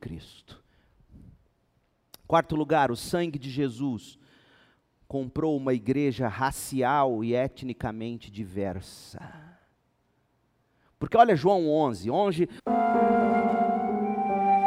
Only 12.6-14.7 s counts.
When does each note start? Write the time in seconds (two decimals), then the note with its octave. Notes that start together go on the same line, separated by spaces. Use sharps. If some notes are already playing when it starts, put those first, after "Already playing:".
12.67 A3 B3 F5
12.94 G#3 A#3
13.21 G3 A3
13.48 G3 F5 F#5
13.75 F#5
13.89 G#3
14.02 G5
14.29 G3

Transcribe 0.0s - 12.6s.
Cristo. Quarto lugar, o sangue de Jesus comprou uma igreja racial e etnicamente diversa. Porque olha João 11, 11